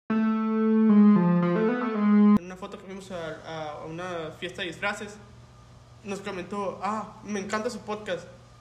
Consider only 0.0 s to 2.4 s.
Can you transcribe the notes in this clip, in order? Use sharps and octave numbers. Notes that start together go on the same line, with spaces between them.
A3
G#3
F3
F3
A3
B3
A3
G#3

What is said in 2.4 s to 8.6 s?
en una foto que vimos a, a una fiesta de disfraces, nos comentó, ah, me encanta su podcast.